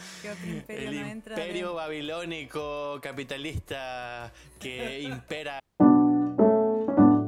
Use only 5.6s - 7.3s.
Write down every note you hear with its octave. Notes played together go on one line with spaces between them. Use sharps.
B2 F#3 B3 D4
A3 C#4
C#4
A2 F#3 B3 D4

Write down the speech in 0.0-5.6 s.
¿Qué otro imperio El no entra? imperio de- babilónico capitalista que impera